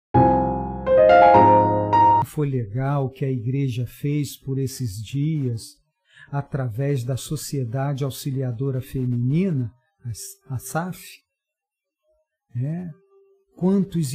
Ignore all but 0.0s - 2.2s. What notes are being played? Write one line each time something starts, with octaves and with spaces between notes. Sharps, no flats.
C2 C3 F3 G#5
C5
D#5
F5
G#5
G#2 F3 G#3 C4 A#5
A#5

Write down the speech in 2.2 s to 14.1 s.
foi legal o que a igreja fez por esses dias através da Sociedade Auxiliadora Feminina, a SAF, é, quantos